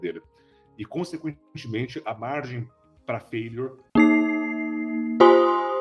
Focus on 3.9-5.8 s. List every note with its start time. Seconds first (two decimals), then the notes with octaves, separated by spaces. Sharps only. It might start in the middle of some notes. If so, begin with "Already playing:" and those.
3.95 A#3 D#4 C7
5.20 F4 G4 C5 G#5 C6 D#6